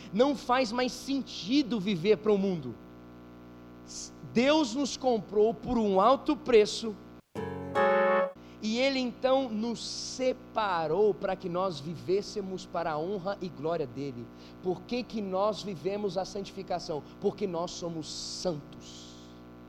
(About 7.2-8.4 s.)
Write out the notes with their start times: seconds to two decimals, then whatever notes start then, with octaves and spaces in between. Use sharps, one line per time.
7.35 F#2 C#3 A4
7.75 F#3 G#3 F#4 G#4 A4 C#5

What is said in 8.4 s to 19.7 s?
e Ele então nos separou para que nós vivêssemos para a honra e glória dEle. Por que, que nós vivemos a santificação? Porque nós somos santos.